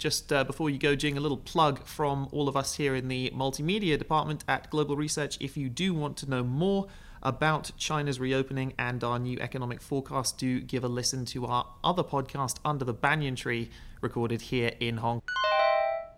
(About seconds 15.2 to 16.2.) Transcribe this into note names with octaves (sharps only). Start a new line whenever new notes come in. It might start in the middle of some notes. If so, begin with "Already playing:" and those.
F#6
C6
D#5
G5
E5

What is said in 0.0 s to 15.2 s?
just uh, before you go, Jing, a little plug from all of us here in the multimedia department at Global Research. If you do want to know more about China's reopening and our new economic forecast, do give a listen to our other podcast, Under the Banyan Tree, recorded here in Hong